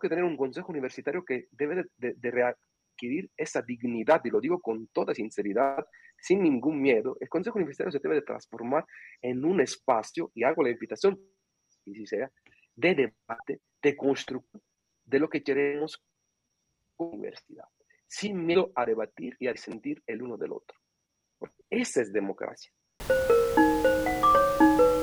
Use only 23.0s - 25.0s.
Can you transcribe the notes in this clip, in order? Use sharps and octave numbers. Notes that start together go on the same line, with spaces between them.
C5
A#4
D#4
C5
F#5
D6
C#5
D#4
B4